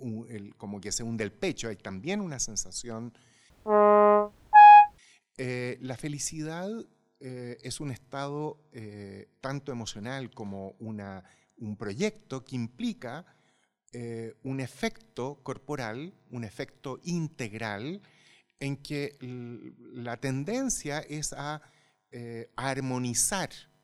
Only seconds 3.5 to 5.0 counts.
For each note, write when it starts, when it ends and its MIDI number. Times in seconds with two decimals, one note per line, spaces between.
3.68 4.22 56
4.54 4.80 80